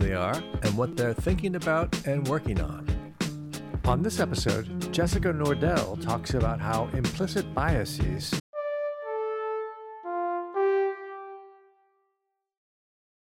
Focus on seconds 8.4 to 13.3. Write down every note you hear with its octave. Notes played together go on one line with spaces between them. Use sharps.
D5
A4
F4
G4